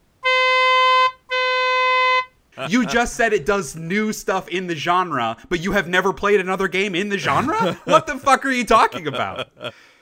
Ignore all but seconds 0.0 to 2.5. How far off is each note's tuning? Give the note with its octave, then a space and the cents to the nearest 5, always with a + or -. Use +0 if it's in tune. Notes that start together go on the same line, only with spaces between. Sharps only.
C5 -35
C5 -45